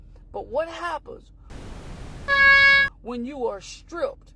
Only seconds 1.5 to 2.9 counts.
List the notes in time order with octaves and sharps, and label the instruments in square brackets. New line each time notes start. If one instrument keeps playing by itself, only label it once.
[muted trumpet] C#5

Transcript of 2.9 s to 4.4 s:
when you are stripped